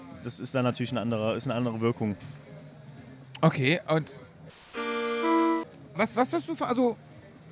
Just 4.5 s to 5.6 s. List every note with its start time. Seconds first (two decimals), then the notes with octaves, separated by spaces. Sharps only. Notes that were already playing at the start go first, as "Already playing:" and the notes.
4.74 A#3 D4
5.23 E4